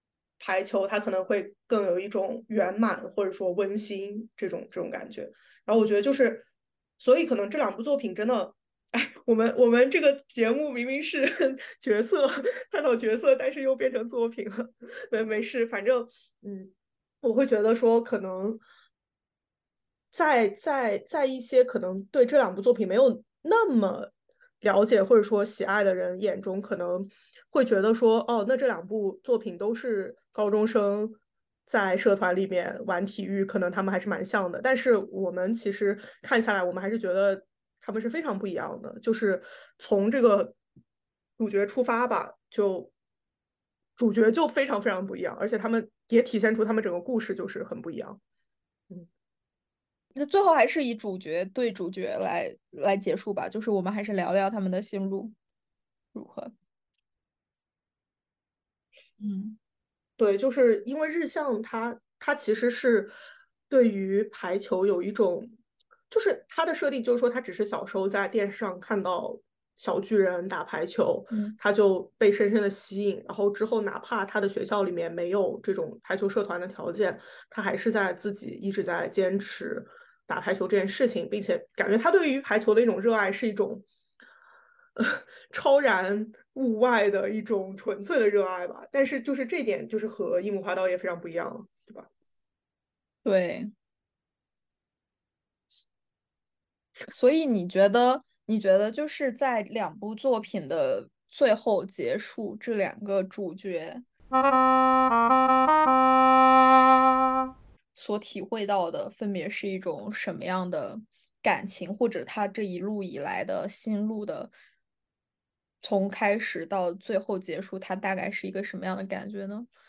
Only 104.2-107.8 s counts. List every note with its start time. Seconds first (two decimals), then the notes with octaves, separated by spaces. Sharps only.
104.33 C4
104.43 C#4
104.51 C4
105.10 A#3
105.29 C4
105.48 C4
105.68 D#4
105.86 C4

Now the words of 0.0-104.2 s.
排球，它可能会更有一种圆满，或者说温馨这种这种感觉。然后我觉得就是，所以可能这两部作品真的，我们我们这个节目明明是角色探讨角色，但是又变成作品了。没没事，反正嗯，我会觉得说可能。在在在一些可能对这两部作品没有那么了解或者说喜爱的人眼中，可能会觉得说，哦，那这两部作品都是高中生在社团里面玩体育，可能他们还是蛮像的。但是我们其实看下来，我们还是觉得他们是非常不一样的。就是从这个主角出发吧，就主角就非常非常不一样，而且他们也体现出他们整个故事就是很不一样。嗯。那最后还是以主角对主角来来结束吧，就是我们还是聊聊他们的心路如何。嗯，对，就是因为日向他他其实是对于排球有一种，就是他的设定就是说他只是小时候在电视上看到小巨人打排球，他就被深深的吸引，然后之后哪怕他的学校里面没有这种排球社团的条件，他还是在自己一直在坚持。打排球这件事情，并且感觉他对于排球的一种热爱是一种呃超然物外的一种纯粹的热爱吧。但是就是这点，就是和樱木花道也非常不一样，对吧？对。所以你觉得，你觉得就是在两部作品的最后结束，这两个主角